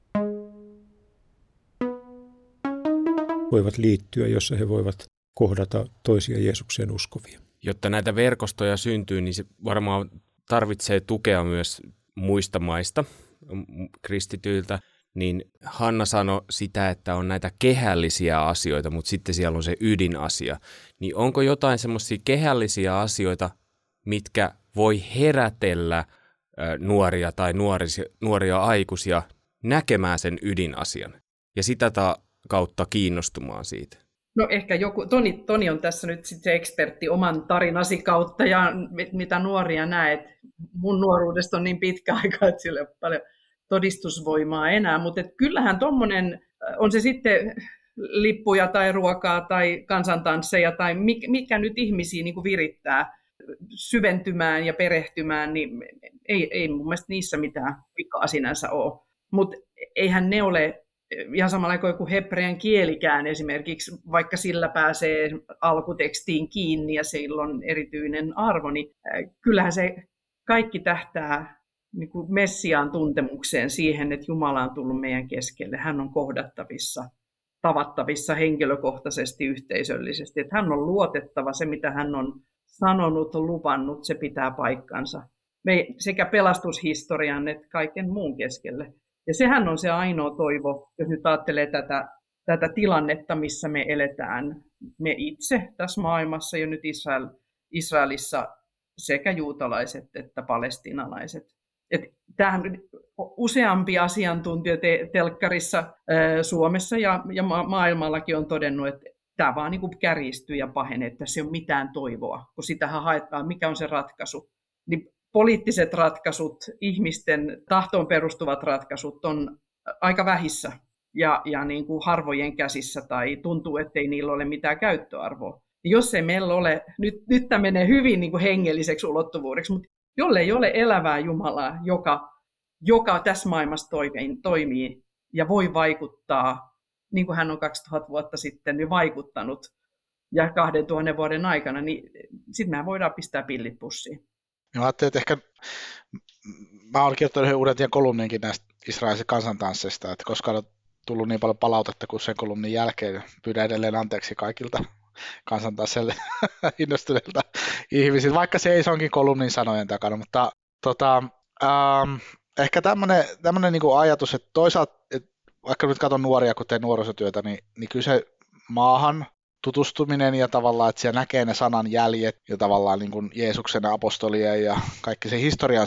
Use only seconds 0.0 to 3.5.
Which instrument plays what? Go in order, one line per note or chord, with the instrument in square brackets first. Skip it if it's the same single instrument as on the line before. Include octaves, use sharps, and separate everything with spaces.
[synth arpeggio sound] G#3
B3
C#4
D#4
E4
D#4
E4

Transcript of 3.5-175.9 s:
voivat liittyä, jossa he voivat kohdata toisia Jeesukseen uskovia. Jotta näitä verkostoja syntyy, niin se varmaan tarvitsee tukea myös muista maista, kristityiltä, niin Hanna sanoi sitä, että on näitä kehällisiä asioita, mutta sitten siellä on se ydinasia. Niin onko jotain semmoisia kehällisiä asioita, mitkä voi herätellä nuoria tai nuorisia, nuoria aikuisia näkemään sen ydinasian ja sitä ta- kautta kiinnostumaan siitä? No ehkä joku, Toni, Toni on tässä nyt sitten ekspertti oman tarinasi kautta ja mitä nuoria näet. Mun nuoruudesta on niin pitkä aika, että sillä ei ole paljon todistusvoimaa enää, mutta kyllähän tuommoinen, on se sitten lippuja tai ruokaa tai kansantansseja tai mikä, nyt ihmisiä niin kuin virittää syventymään ja perehtymään, niin ei, ei mun mielestä niissä mitään vikaa sinänsä ole. Mutta eihän ne ole ihan samalla kuin joku hebrean kielikään esimerkiksi, vaikka sillä pääsee alkutekstiin kiinni ja sillä on erityinen arvo, niin kyllähän se kaikki tähtää niin kuin Messiaan tuntemukseen siihen, että Jumala on tullut meidän keskelle. Hän on kohdattavissa, tavattavissa henkilökohtaisesti, yhteisöllisesti. Että hän on luotettava, se mitä hän on sanonut, lupannut, se pitää paikkansa. Me sekä pelastushistorian että kaiken muun keskelle. Ja sehän on se ainoa toivo, jos nyt ajattelee tätä, tätä tilannetta, missä me eletään, me itse tässä maailmassa ja nyt Israel, Israelissa sekä juutalaiset että palestinalaiset. Et tämähän useampi asiantuntija te, telkkarissa ää, Suomessa ja, ja ma- maailmallakin on todennut, että tämä vaan niin kärjistyy ja pahenee, että se ei ole mitään toivoa, kun sitähän haetaan, mikä on se ratkaisu. Niin poliittiset ratkaisut, ihmisten tahtoon perustuvat ratkaisut on aika vähissä ja, ja niin kuin harvojen käsissä tai tuntuu, ettei niillä ole mitään käyttöarvoa. Jos ei meillä ole, nyt, nyt tämä menee hyvin niin kuin hengelliseksi ulottuvuudeksi, mutta jolle ei ole elävää Jumalaa, joka, joka tässä maailmassa toimii, toimii ja voi vaikuttaa, niin kuin hän on 2000 vuotta sitten jo vaikuttanut ja 2000 vuoden aikana, niin sitten me voidaan pistää pillit pussiin. Mä ajattelin, että ehkä mä olen kirjoittanut yhden uuden tien kolumninkin näistä Israelin kansantansseista, että koska on tullut niin paljon palautetta kuin sen kolumnin jälkeen, pyydän edelleen anteeksi kaikilta kansantansseille innostuneilta ihmisiltä, vaikka se ei se onkin kolumnin sanojen takana, mutta tota, ähm, ehkä tämmöinen, tämmöinen niin ajatus, että toisaalta, että vaikka nyt katson nuoria, kun teen nuorisotyötä, niin, niin kyllä maahan tutustuminen ja tavallaan, että siellä näkee ne sanan jäljet ja tavallaan niin kuin Jeesuksen apostolien ja kaikki se historia on